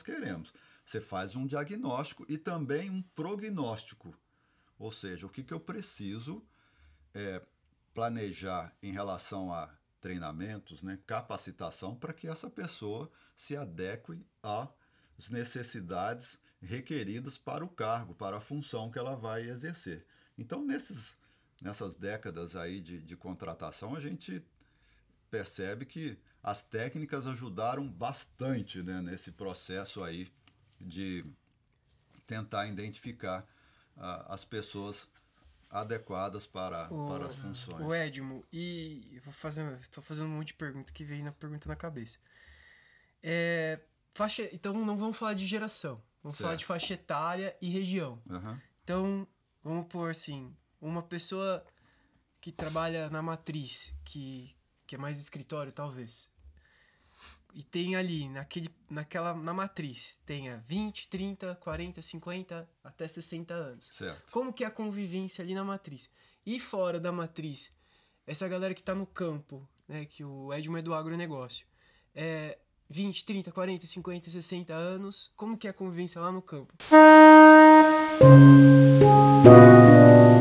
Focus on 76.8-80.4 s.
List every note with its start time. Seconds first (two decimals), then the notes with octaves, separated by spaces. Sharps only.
76.92 D#4
78.21 C#3 C5
79.01 G#4
79.44 A#2 B3 F4 F#4 B4 D#5
79.88 D4